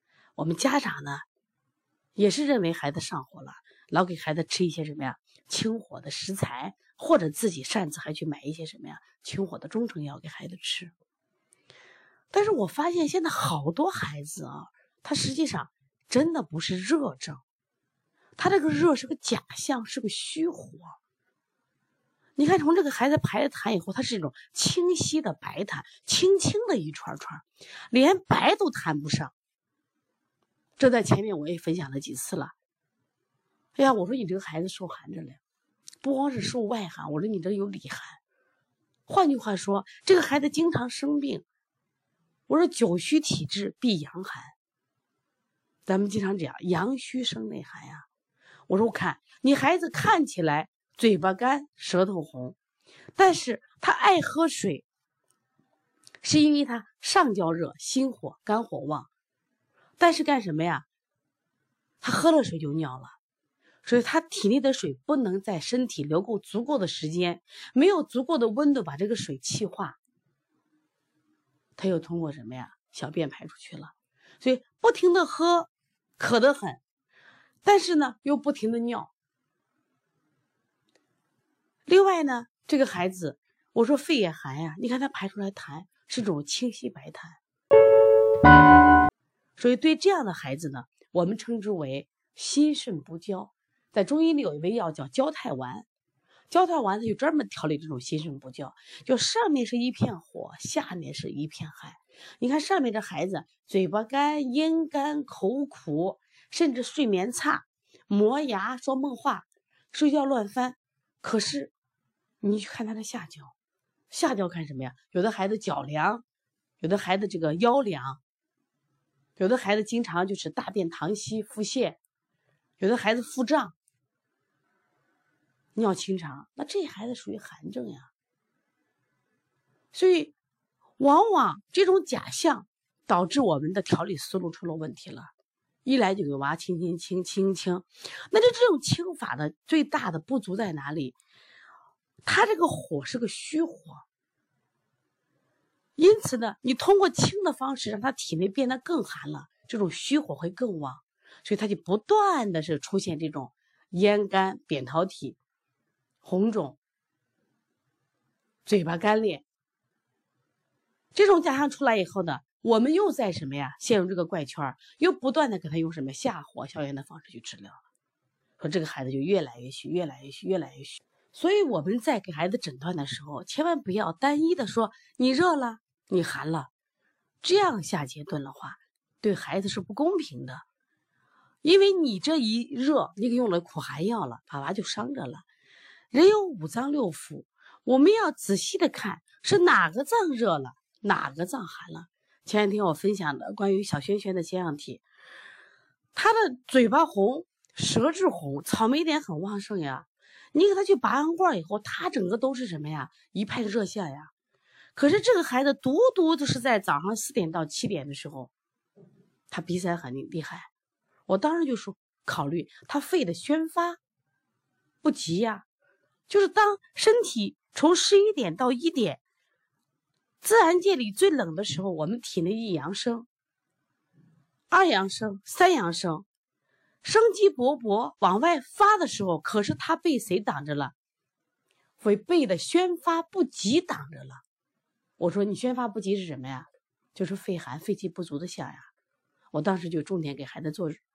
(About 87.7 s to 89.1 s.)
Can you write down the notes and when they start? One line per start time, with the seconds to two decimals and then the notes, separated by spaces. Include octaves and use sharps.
87.71 A4 C#5
88.43 D#2 D4 F#5 B5 C6 F#6